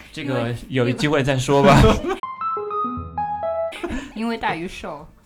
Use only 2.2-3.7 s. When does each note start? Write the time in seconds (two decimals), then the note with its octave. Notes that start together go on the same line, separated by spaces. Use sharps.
2.23 C6
2.41 E6
2.57 G#4
2.71 D#6
2.84 B3
2.97 E2
3.18 G#5
3.43 E5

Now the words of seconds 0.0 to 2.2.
这个有机会再说吧。